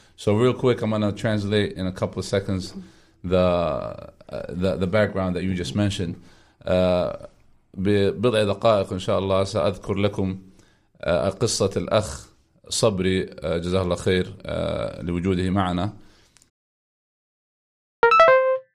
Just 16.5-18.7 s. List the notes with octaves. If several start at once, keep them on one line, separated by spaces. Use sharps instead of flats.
A#4
E6
E5
C5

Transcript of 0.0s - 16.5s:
So real quick, I'm gonna translate in a couple of seconds the uh, the, the background that you just mentioned. Uh, ببضع دقائق إن شاء الله سأذكر لكم آه، قصة الأخ صبري آه، جزاه الله خير آه، لوجوده معنا.